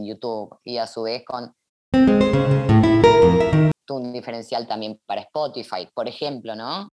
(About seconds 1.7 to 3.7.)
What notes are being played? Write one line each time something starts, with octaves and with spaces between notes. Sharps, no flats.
C4
G#3
C5
C#3
C#3
A2
E4
A#4
F2
E5
D#3